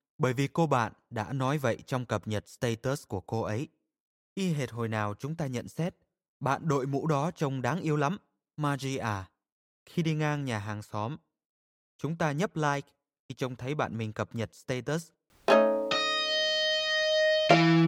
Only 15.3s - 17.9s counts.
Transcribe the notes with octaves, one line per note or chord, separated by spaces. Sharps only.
A3 C#4 D#4
D#5
E3 F5